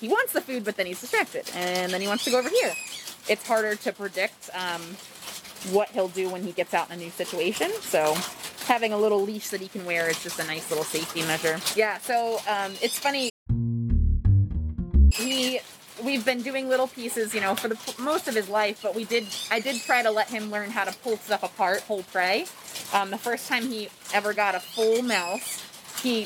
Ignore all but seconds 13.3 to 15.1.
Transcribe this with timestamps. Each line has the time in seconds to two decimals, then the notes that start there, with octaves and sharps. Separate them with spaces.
13.49 A#2
13.90 D1
14.25 G2
14.51 D#2 D#3
14.78 F3
14.94 C#2